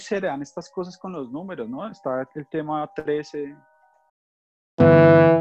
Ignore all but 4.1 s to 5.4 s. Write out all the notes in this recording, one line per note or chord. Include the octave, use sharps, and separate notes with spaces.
G2 D3 E3 B3